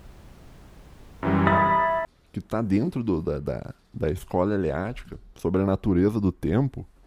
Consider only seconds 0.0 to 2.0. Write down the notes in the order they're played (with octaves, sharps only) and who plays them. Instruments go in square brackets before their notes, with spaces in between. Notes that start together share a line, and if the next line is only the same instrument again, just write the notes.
[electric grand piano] F#2 E3 G3
[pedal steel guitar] E5 B5 D#6 [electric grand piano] A#5 G#6 A6